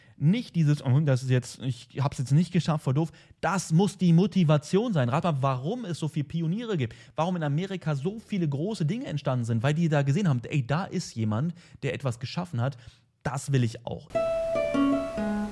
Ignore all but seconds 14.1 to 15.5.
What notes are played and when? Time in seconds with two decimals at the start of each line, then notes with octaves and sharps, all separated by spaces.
14.15 E5
14.55 D5
14.74 C#4
14.92 E5
15.17 G#3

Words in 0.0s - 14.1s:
Nicht dieses, oh, das ist jetzt, ich habe es jetzt nicht geschafft, voll doof. Das muss die Motivation sein. Rat mal, warum es so viele Pioniere gibt, warum in Amerika so viele große Dinge entstanden sind, weil die da gesehen haben, ey, da ist jemand, der etwas geschaffen hat, das will ich auch.